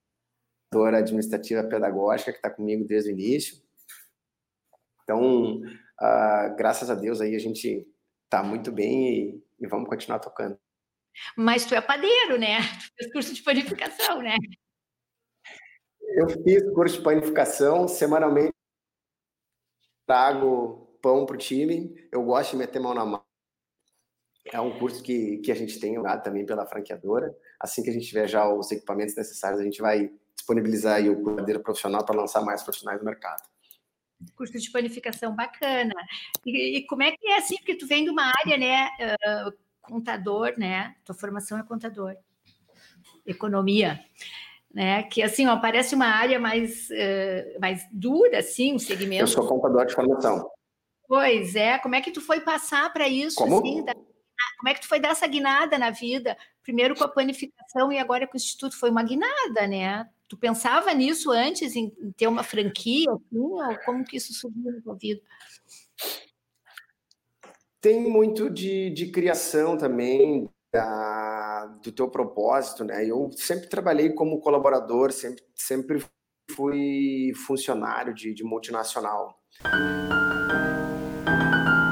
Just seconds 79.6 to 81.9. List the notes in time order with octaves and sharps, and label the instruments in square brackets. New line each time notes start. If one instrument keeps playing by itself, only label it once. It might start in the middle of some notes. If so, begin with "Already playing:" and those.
[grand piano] G6
F#2 D3 F#6
F6
F6
C2 C3 D#3 G6
D2 C3 E3 G6
G6
F#6
F6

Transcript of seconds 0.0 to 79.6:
doutora administrativa pedagógica, que está comigo desde o início. Então, uh, graças a Deus aí a gente está muito bem e, e vamos continuar tocando. Mas tu é padeiro, né? Tu fez curso de panificação, né? Eu fiz curso de panificação, semanalmente trago pão para o time, eu gosto de meter mão na mão. É um curso que, que a gente tem lá também pela franqueadora. Assim que a gente tiver já os equipamentos necessários, a gente vai disponibilizar aí o padeiro profissional para lançar mais profissionais no mercado curso de panificação bacana. E, e, como é que é assim? Porque tu vem de uma área, né, uh, contador, né? Tua formação é contador, economia, né? Que assim, ó, parece uma área mais, uh, mais dura, assim, um segmento. Eu sou contador de formação. Pois é. Como é que tu foi passar para isso? Como? Assim, da, como é que tu foi dar essa guinada na vida? Primeiro com a panificação e agora com o instituto. Foi uma guinada, né? Tu pensava nisso antes, em, ter uma franquia, assim, ou como que isso subiu na tua vida? Tem muito de, de criação também, da, do teu propósito, né? Eu sempre trabalhei como colaborador, sempre, sempre fui funcionário de, de multinacional.